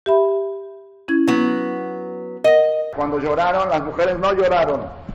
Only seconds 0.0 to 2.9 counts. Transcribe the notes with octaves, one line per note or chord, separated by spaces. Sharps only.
G4 E5 B5
C#4 E4 G#6
F#3 B3
A#4 D#5 F#5 A#6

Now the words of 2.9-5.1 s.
Cuando lloraron, las mujeres no lloraron.